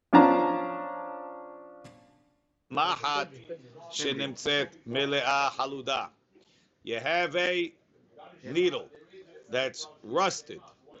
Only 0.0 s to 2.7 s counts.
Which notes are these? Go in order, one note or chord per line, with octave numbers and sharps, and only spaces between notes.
F3 C#4 D4 F5 A5 A#5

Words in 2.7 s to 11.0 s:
מחט שנמצאת מלאה חלודה. You have a needle that's rusted.